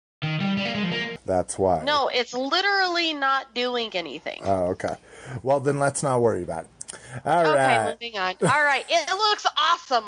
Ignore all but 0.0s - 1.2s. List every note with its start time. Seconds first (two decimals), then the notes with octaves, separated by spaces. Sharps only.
0.23 D#3
0.41 G3
0.57 G3
0.65 A#3
0.75 G#3
0.84 F3
0.92 A#3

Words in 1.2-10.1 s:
That's why. No, it's literally not doing anything. Oh, okay. Well, then let's not worry about it. All okay, right. moving on. All right, it looks awesome.